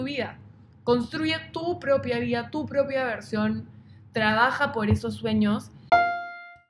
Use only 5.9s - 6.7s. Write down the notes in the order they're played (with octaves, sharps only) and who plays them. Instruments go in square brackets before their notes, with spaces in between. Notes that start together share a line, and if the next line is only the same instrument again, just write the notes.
[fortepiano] F5